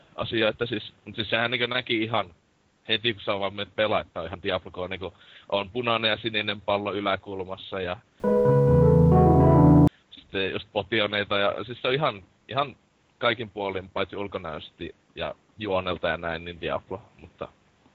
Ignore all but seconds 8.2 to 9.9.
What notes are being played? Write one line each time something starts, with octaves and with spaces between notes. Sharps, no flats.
G#3 B4
C#3 B4
E2 B4
A4
E2
G#3 F#4
E4
C#3
E4
E2 D4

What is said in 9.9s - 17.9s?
sitten just potioneita ja siis se on ihan, ihan kaikin puolin, paitsi ulkonäösti ja juonelta ja näin, niin Diablo, mutta